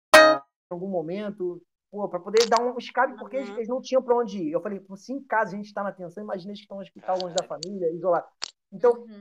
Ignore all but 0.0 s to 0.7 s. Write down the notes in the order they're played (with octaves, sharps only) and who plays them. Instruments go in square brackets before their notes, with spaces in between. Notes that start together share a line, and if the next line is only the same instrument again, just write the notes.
[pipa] C#3 D#4 D#5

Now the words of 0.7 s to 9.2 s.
algum momento, para poder dar um escape, porque eles, Uhum. eles não tinham para onde ir. Eu falei, se em casa a gente está na tensão, imagina eles que estão no hospital longe da família, isolados. Então, Uhum.